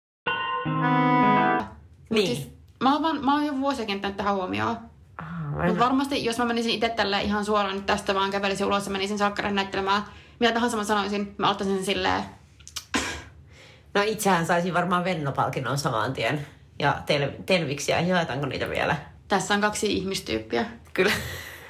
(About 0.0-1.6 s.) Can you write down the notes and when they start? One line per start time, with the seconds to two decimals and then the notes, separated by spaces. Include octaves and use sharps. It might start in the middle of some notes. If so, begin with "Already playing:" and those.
0.27 B4 A#5 C6
0.65 D#3 C4
0.82 B3
1.23 G#3
1.36 E4 G4 A4